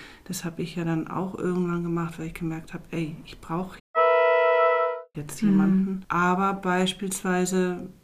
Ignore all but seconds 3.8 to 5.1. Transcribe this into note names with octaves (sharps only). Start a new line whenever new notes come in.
A#4 B4 E5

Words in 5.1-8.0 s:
jetzt jemanden. Mhm. Aber beispielsweise